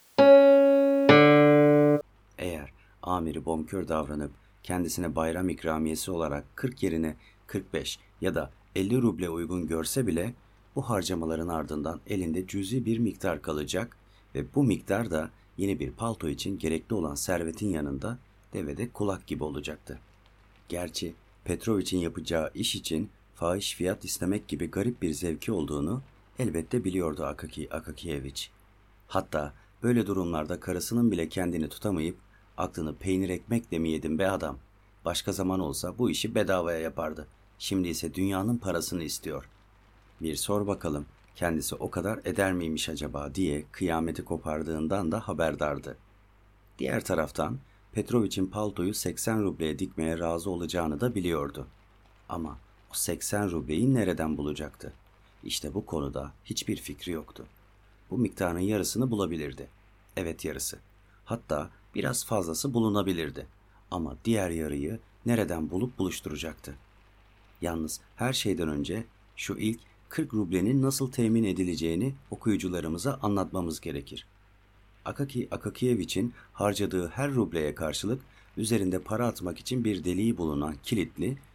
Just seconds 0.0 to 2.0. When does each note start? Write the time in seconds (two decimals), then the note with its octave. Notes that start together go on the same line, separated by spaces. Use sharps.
0.18 C#4
1.09 D3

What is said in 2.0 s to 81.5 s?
Eğer amiri bonkör davranıp kendisine bayram ikramiyesi olarak 40 yerine 45 ya da 50 ruble uygun görse bile bu harcamaların ardından elinde cüzi bir miktar kalacak ve bu miktar da yeni bir palto için gerekli olan servetin yanında devede kulak gibi olacaktı. Gerçi Petrovic'in yapacağı iş için fahiş fiyat istemek gibi garip bir zevki olduğunu elbette biliyordu Akaki Akakiyevich. Hatta böyle durumlarda karısının bile kendini tutamayıp aklını peynir ekmekle mi yedin be adam? Başka zaman olsa bu işi bedavaya yapardı. Şimdi ise dünyanın parasını istiyor. Bir sor bakalım kendisi o kadar eder miymiş acaba diye kıyameti kopardığından da haberdardı. Diğer taraftan Petrovic'in paltoyu 80 rubleye dikmeye razı olacağını da biliyordu. Ama o 80 rubleyi nereden bulacaktı? İşte bu konuda hiçbir fikri yoktu. Bu miktarın yarısını bulabilirdi. Evet yarısı. Hatta biraz fazlası bulunabilirdi. Ama diğer yarıyı nereden bulup buluşturacaktı? Yalnız her şeyden önce şu ilk 40 rublenin nasıl temin edileceğini okuyucularımıza anlatmamız gerekir. Akaki Akakiyevich'in harcadığı her rubleye karşılık üzerinde para atmak için bir deliği bulunan kilitli,